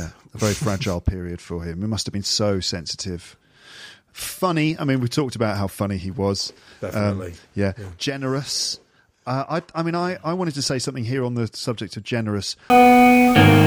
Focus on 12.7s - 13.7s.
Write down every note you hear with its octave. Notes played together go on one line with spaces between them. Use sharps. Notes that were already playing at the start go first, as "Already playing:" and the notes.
Already playing: B3
G#2 D#3 A#3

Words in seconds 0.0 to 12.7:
Yeah, a very fragile period for him. He must have been so sensitive. Funny. I mean, we talked about how funny he was. Um, Definitely. yeah. Generous. Uh, I, I mean, I, I wanted to say something here on the subject of generous.